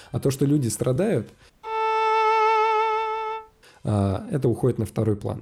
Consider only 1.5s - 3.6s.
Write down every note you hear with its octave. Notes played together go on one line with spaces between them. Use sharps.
A4